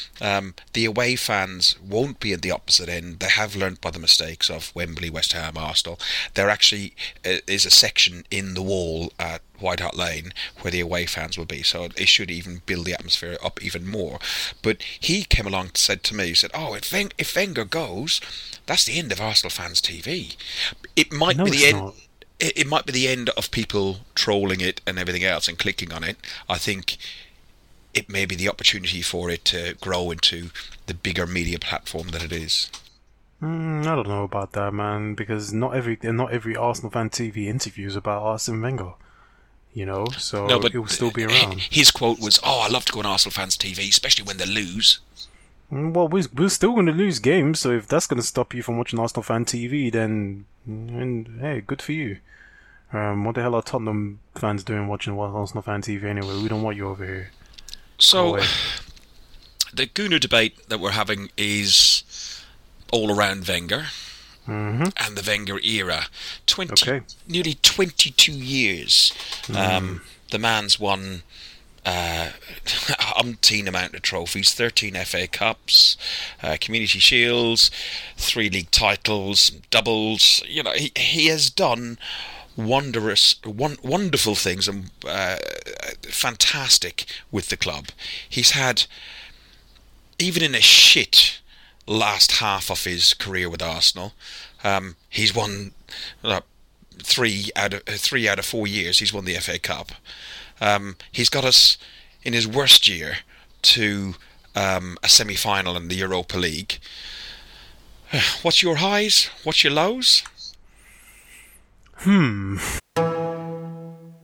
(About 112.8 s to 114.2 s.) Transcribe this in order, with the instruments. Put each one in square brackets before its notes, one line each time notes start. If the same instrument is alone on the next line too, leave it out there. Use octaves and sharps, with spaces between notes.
[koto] E3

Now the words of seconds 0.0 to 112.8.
Um, the away fans won't be at the opposite end. They have learnt by the mistakes of Wembley, West Ham, Arsenal. There actually uh, is a section in the wall at White Hart Lane where the away fans will be. So it should even build the atmosphere up even more. But he came along and said to me, he said, "Oh, if Wenger, if Wenger goes, that's the end of Arsenal fans TV. It might No, be the end." not. It might be the end of people trolling it and everything else and clicking on it. I think it may be the opportunity for it to grow into the bigger media platform that it is. Mm, I don't know about that, man, because not every not every Arsenal fan TV interview is about Arsene Wenger. You know, so no, but it will still be around. His quote was, "Oh, I love to go on Arsenal fans' TV, especially when they lose." Mm, Well, we're, we're still going to lose games, so if that's going to stop you from watching Arsenal fan TV, then, then hey, good for you. Um, what the hell are Tottenham fans doing watching Arsenal fan TV anyway? We don't want you over here. So, the Gooner debate that we're having is all around Wenger hmm and the Wenger era. Twenty, Okay. nearly twenty-two years. Hmm. Um, the man's won uh, umpteen amount of trophies: thirteen FA Cups, uh, Community Shields, three league titles, doubles. You know, he he has done wondrous, won- wonderful things and uh, fantastic with the club. He's had even in a shit last half of his career with Arsenal, um, he's won uh, three out of three out of four years. He's won the FA Cup. Um, he's got us in his worst year to um, a semi-final in the Europa League. What's your highs? What's your lows? Hmm,